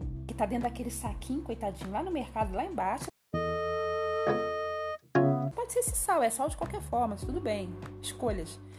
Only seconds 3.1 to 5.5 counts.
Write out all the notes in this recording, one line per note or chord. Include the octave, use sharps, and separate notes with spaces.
E2 A4 D#5
C#2 C#3 B3
C#3 F#3 B3 C#4 F4 E5